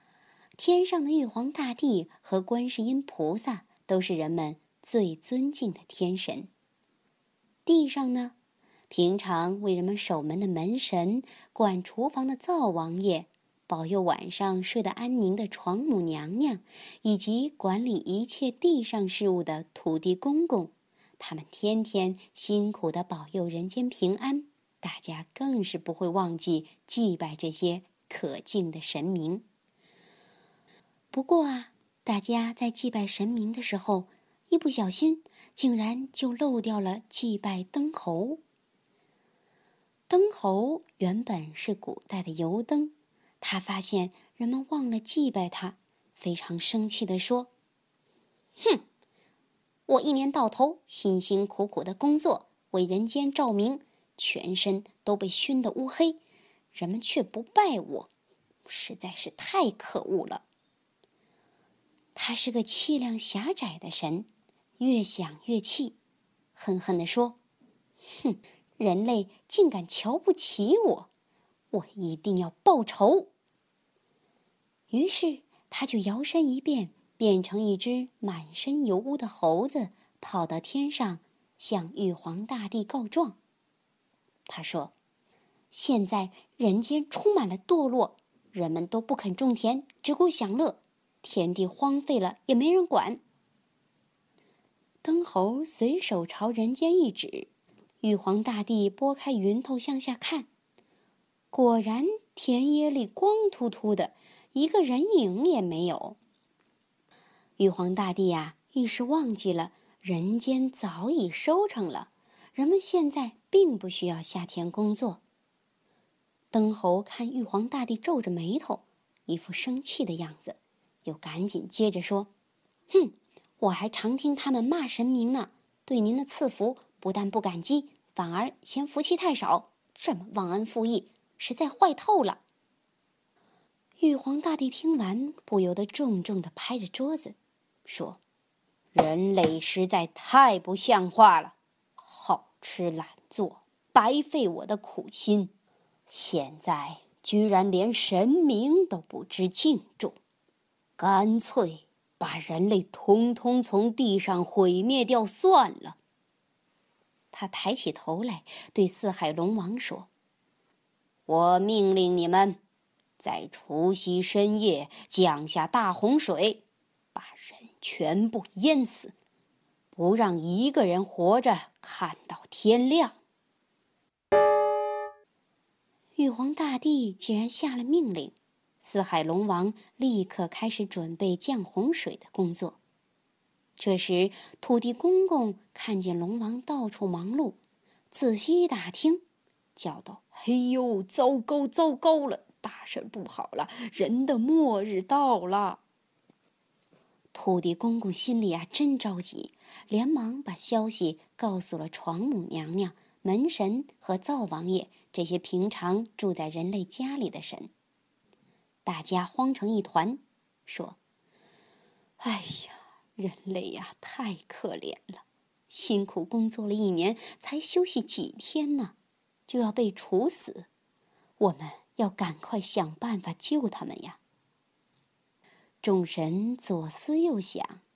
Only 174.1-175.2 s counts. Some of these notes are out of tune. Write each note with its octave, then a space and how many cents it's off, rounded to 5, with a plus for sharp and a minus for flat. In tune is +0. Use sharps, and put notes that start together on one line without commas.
G#4 +10 D5 +0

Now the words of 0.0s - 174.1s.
天上的玉皇大帝和观世音菩萨都是人们最尊敬的天神。地上呢，平常为人们守门的门神、管厨房的灶王爷、保佑晚上睡得安宁的床母娘娘，以及管理一切地上事务的土地公公，他们天天辛苦的保佑人间平安。大家更是不会忘记祭拜这些可敬的神明。不过啊，大家在祭拜神明的时候，一不小心竟然就漏掉了祭拜灯猴。灯猴原本是古代的油灯，他发现人们忘了祭拜他，非常生气地说：“哼，我一年到头辛辛苦苦的工作，为人间照明。”全身都被熏得乌黑，人们却不拜我，实在是太可恶了。他是个气量狭窄的神，越想越气，恨恨地说：“哼，人类竟敢瞧不起我，我一定要报仇。”于是他就摇身一变，变成一只满身油污的猴子，跑到天上向玉皇大帝告状。他说：“现在人间充满了堕落，人们都不肯种田，只顾享乐，田地荒废了也没人管。”灯猴随手朝人间一指，玉皇大帝拨开云头向下看，果然田野里光秃秃的，一个人影也没有。玉皇大帝呀，一时忘记了人间早已收成了。人们现在并不需要下田工作。灯猴看玉皇大帝皱着眉头，一副生气的样子，又赶紧接着说：“哼，我还常听他们骂神明呢，对您的赐福不但不感激，反而嫌福气太少，这么忘恩负义，实在坏透了。”玉皇大帝听完，不由得重重的拍着桌子，说：“人类实在太不像话了。”好吃懒做，白费我的苦心。现在居然连神明都不知敬重，干脆把人类通通从地上毁灭掉算了。他抬起头来，对四海龙王说：“我命令你们，在除夕深夜降下大洪水，把人全部淹死。”不让一个人活着看到天亮。